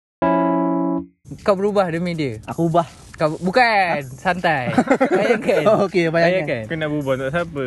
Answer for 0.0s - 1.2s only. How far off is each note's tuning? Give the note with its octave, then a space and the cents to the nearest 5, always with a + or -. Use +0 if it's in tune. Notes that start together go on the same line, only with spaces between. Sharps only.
F3 +15 C#4 +0 E4 +0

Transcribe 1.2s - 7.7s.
Kau berubah demi dia Aku ubah. Kau Bukan Santai Bayangkan Oh, okey, bayangkan. Kau nak berubah tak siapa.